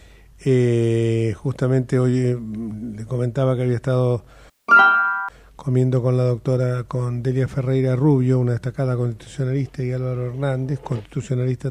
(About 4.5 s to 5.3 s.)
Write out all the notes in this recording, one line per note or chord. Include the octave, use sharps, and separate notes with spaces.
G5 B5 D6 E6 F6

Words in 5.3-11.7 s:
comiendo con la doctora, con Delia Ferreira Rubio, una destacada constitucionalista, y Álvaro Hernández, constitucionalista